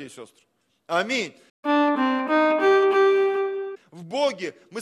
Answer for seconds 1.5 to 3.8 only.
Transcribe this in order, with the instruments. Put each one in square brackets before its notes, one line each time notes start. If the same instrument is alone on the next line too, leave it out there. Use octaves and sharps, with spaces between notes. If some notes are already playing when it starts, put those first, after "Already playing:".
[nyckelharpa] D4
C4
D#4
G4
G4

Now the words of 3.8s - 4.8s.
в Боге мы